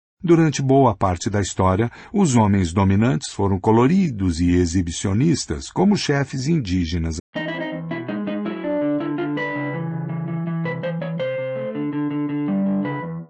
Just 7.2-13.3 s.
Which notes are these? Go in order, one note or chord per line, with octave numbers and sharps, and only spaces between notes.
E2 D#4
E4
C4
D#4
E2
B2 E4
G#3 D#4
G#3 D#4
F#3 E4
D4
D3
D3 E4
D3 F4
D4 B4
C#3
E3
C#3
E3
E3
E3
C3 B4
E3 C5
E3 C#5
C3 C5
C3
A3
D3
D3
D3
D3
G3
D3
C#3 B4
E2